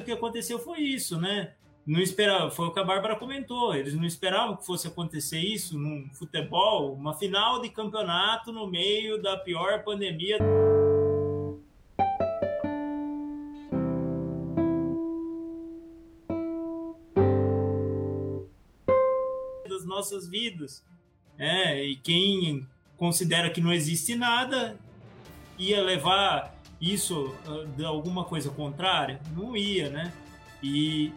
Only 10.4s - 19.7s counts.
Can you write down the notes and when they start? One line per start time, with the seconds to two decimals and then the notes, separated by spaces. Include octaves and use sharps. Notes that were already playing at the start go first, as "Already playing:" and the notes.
Already playing: G2 D3 A3 E5
11.99 G5
12.20 E5
12.42 D5
12.64 D4
13.72 E2 C3 E3 G3 C4
14.57 E4
16.30 E4
17.16 G2 D3 C4 G4
18.88 C5